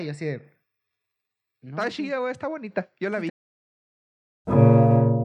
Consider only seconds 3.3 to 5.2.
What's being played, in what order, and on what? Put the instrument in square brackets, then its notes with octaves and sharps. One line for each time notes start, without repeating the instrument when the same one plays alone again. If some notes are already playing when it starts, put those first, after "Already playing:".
[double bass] A#2 C#3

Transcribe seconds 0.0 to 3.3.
Y yo así de. no, Está chida, güey, está bonita. Yo la ¿Sí vi.